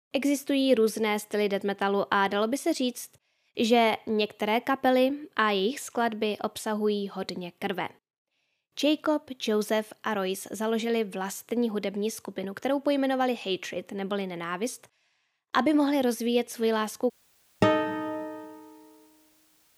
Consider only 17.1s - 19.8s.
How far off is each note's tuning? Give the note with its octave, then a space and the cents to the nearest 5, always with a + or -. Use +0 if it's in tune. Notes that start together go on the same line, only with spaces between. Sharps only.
D#4 +0 A4 +0 D#5 -5